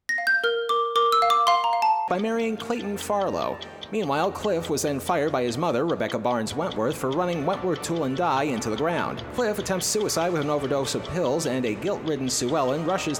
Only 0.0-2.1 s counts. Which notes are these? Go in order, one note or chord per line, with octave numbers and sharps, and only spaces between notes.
A#6
F5
G6
A#4 F6
A#4 D6
A#4 D6
E6
F5
D6
F5 C6
A#5
F5
A5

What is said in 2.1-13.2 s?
by marrying Clayton Farlow. Meanwhile, Cliff was then fired by his mother, Rebecca Barnes Wentworth, for running Wentworth Tool and Die into the ground. Cliff attempts suicide with an overdose of pills, and a guilt ridden Sue Ellen rushes